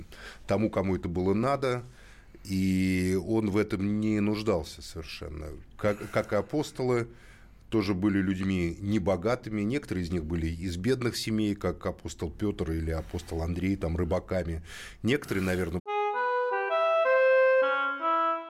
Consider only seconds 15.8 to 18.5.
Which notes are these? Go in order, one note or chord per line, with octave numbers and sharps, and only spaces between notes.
G#4
B4
G4
E5
C5
C#4
E4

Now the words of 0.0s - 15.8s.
тому, кому это было надо, и он в этом не нуждался совершенно. Как, как и апостолы, тоже были людьми небогатыми, некоторые из них были из бедных семей, как апостол Петр или апостол Андрей, там рыбаками. Некоторые, наверное,